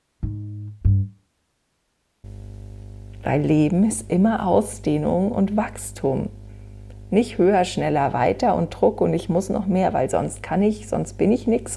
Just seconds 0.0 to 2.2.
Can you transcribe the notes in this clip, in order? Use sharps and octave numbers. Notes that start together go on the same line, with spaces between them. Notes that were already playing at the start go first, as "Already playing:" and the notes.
G#2
G2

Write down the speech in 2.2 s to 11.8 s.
Weil Leben ist immer Ausdehnung und Wachstum. Nicht höher, schneller, weiter und Druck und ich muss noch mehr, weil sonst kann ich, sonst bin ich nichts